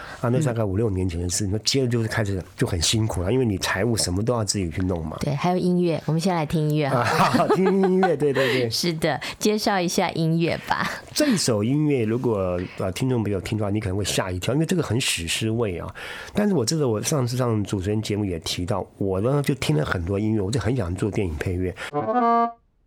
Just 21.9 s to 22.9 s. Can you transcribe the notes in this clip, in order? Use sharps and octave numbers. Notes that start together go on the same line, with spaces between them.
D3
A2
A3
B3
A#3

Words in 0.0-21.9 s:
啊，那大概五六年前的事，那接了就是开始就很辛苦了，因为你财务什么都要自己去弄嘛。对，还有音乐，我们先来听音乐哈。好 好听音乐，对对对。是的，介绍一下音乐吧。这首音乐，如果呃听众朋友听到，你可能会吓一跳，因为这个很史诗味啊。但是我记得我上次上主持人节目也提到，我呢就听了很多音乐，我就很想做电影配乐。